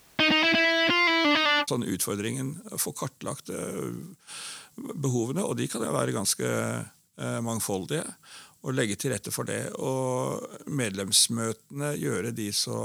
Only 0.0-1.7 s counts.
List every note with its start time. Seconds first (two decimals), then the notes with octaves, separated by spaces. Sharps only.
0.20 D#4
0.31 D#4
0.43 E4
0.55 E4
0.90 F4
1.07 E4
1.25 D4
1.35 D#4
1.45 D4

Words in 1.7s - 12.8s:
sånn utfordringen. Å få kartlagt eh, behovene, og de kan jo være ganske eh, mangfoldige. Og legge til rette for det. Og medlemsmøtene gjøre de så